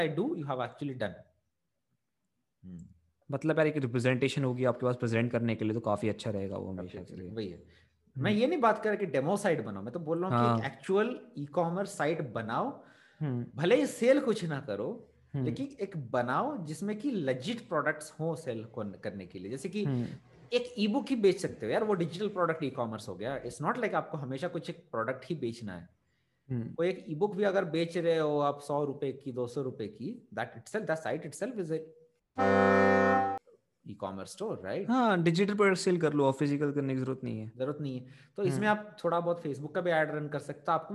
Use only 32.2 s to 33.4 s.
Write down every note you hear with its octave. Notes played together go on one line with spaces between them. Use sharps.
G2 C4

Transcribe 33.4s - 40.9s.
e commerce store right हाँ डिजिटल प्रोडक्ट सेल कर लो फ़िज़िकल करने की ज़रूरत नहीं है। ज़रूरत नहीं है। तो हम्म। इसमें आप थोड़ा बहुत फेसबुक का भी एड रन कर सकते हो। आपको